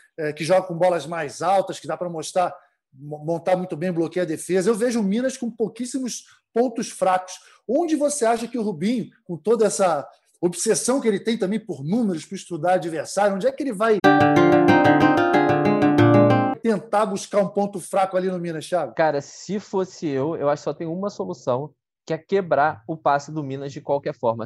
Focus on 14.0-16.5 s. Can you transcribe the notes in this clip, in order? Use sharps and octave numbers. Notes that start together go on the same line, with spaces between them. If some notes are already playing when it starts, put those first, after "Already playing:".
D3 G4
D3
F3 F4
D3
C4 D#4
D3 D#4
C4 D#4
C4 F4
D3 G#4
D3
G#3
D3
A#2 D4
G#3
C4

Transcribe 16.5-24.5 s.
tentar buscar um ponto fraco ali no Minas, Thiago? Cara, se fosse eu, eu acho que só tem uma solução, que é quebrar o passe do Minas de qualquer forma.